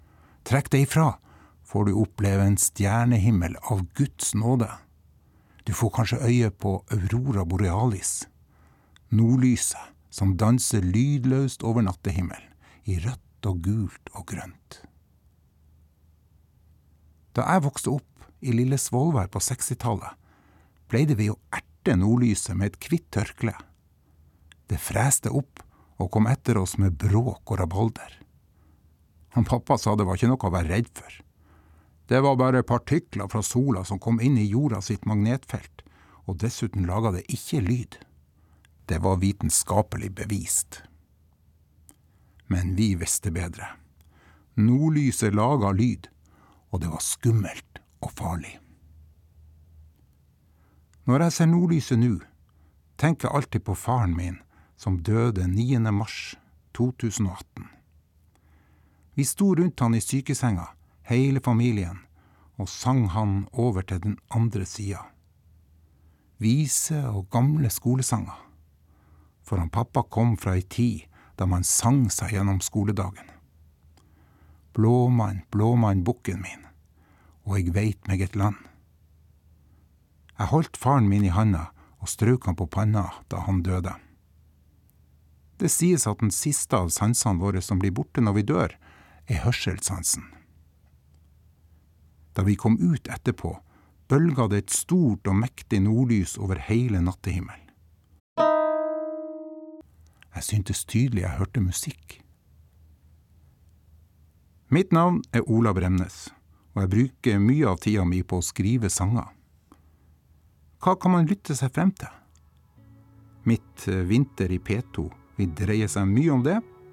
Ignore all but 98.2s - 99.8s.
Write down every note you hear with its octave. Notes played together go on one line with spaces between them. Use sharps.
D#4 E4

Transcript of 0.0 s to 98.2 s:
Trekk deg ifra, får du oppleve en stjernehimmel av Guds nåde. Du får kanskje øye på aurora borealis, nordlyset som danser lydløst over nattehimmelen, i rødt og gult og grønt. Da jeg vokste opp i lille Svolvær på 60-tallet, pleide vi å erte nordlyset med et hvitt tørkle. Det freste opp og kom etter oss med bråk og rabalder. Han pappa sa det var ikke noe å være redd for. Det var bare partikler fra sola som kom inn i jorda sitt magnetfelt, og dessuten laga det ikke lyd. Det var vitenskapelig bevist. Men vi visste bedre. Nordlyset laga lyd, og det var skummelt og farlig. Når jeg ser nordlyset nå, tenker jeg alltid på faren min som døde 9. mars 2018. Vi sto rundt han i sykesenga, hele familien, og sang han over til den andre sida. Vise og gamle skolesanger. For han pappa kom fra ei tid da man sang seg gjennom skoledagen. Blåmann, blåmann, bukken min, og eg veit meg et land. Jeg holdt faren min i handa og strøk han på panna da han døde. Det sies at den siste av sansene våre som blir borte når vi dør, er hørselssansen. Da vi kom ut etterpå, bølga det et stort og mektig nordlys over hele nattehimmelen.